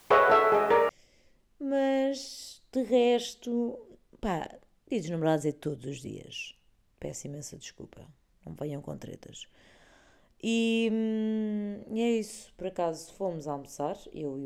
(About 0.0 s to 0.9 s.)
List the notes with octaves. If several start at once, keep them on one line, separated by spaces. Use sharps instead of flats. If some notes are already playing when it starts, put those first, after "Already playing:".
G#4 B4 C#5 D#5 E5 F#5
A4 E5
G#4 D#5
A#4 D5